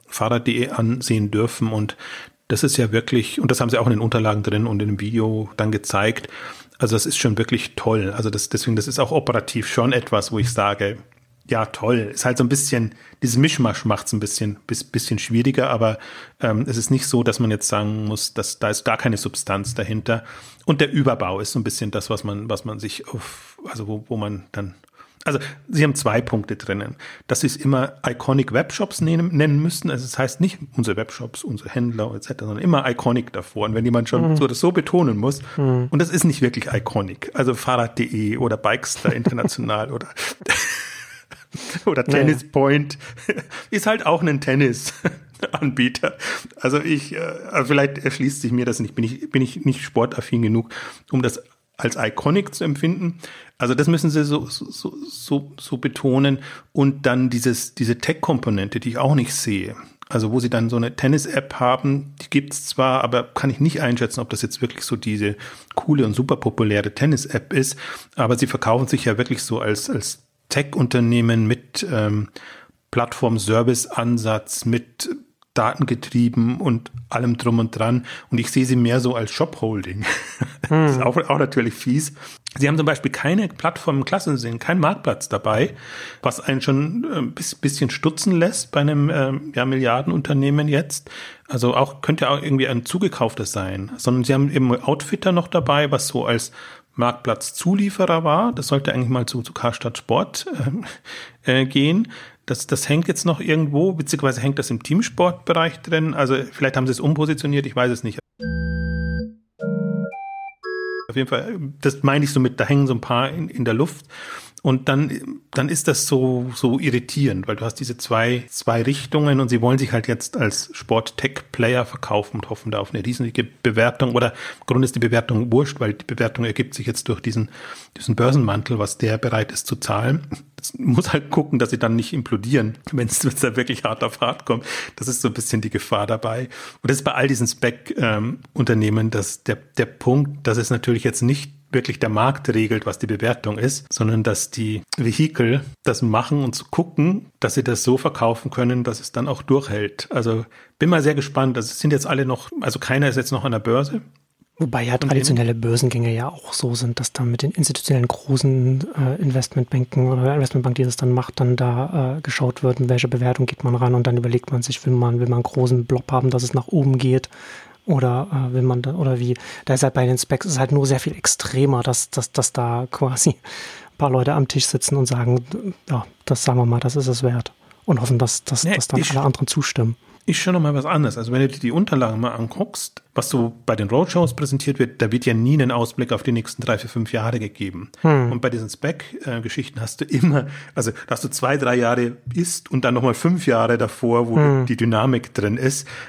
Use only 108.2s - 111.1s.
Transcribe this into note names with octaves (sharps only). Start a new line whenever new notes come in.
D2 E3 G6
D#3 F#3 G#3 A#4
G5
F#4 A4 G#6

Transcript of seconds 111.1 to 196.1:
Auf jeden Fall, das meine ich so mit, da hängen so ein paar in, in der Luft. Und dann, dann ist das so, so irritierend, weil du hast diese zwei, zwei Richtungen und sie wollen sich halt jetzt als Sport-Tech-Player verkaufen und hoffen da auf eine riesige Bewertung oder im Grunde ist die Bewertung wurscht, weil die Bewertung ergibt sich jetzt durch diesen, diesen Börsenmantel, was der bereit ist zu zahlen. Das muss halt gucken, dass sie dann nicht implodieren, wenn es da wirklich hart auf hart kommt. Das ist so ein bisschen die Gefahr dabei. Und das ist bei all diesen Spec-Unternehmen, ähm, dass der, der Punkt, dass es natürlich jetzt nicht wirklich der Markt regelt, was die Bewertung ist, sondern dass die Vehikel das machen und zu gucken, dass sie das so verkaufen können, dass es dann auch durchhält. Also bin mal sehr gespannt. Also es sind jetzt alle noch, also keiner ist jetzt noch an der Börse. Wobei ja traditionelle Börsengänge ja auch so sind, dass dann mit den institutionellen großen äh, Investmentbanken oder Investmentbank, die das dann macht, dann da äh, geschaut wird, in welche Bewertung geht man ran und dann überlegt man sich, will man, will man einen großen Blob haben, dass es nach oben geht oder äh, will man da, oder wie? Da ist halt bei den Specs ist halt nur sehr viel extremer, dass, dass, dass da quasi ein paar Leute am Tisch sitzen und sagen, ja, das sagen wir mal, das ist es wert. Und hoffen, dass, dass, nee, dass dann alle anderen zustimmen. Ist schon nochmal was anderes. Also wenn du dir die Unterlagen mal anguckst, was so bei den Roadshows präsentiert wird, da wird ja nie ein Ausblick auf die nächsten drei, vier, fünf Jahre gegeben. Hm. Und bei diesen Spec-Geschichten hast du immer, also da hast du zwei, drei Jahre ist und dann nochmal fünf Jahre davor, wo hm. die Dynamik drin ist.